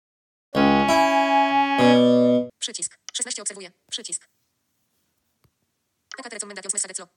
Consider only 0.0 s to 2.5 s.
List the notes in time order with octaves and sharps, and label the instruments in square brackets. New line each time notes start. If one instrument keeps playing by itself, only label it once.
[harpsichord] C#2 [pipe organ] C#4 [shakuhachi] G5
[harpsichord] E4 [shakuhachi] G#5
[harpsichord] B2 [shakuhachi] D5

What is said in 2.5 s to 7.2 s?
Przycisk. 16 obserwuje. Przycisk. Taka rekomendacja z declo.